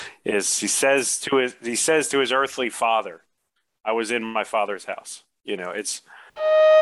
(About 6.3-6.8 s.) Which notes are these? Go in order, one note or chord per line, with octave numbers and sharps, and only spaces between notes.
D#5